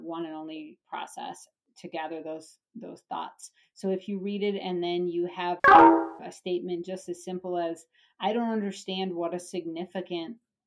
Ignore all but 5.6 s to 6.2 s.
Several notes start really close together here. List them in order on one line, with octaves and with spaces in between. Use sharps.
C#5 G4 G#4 E4 A#4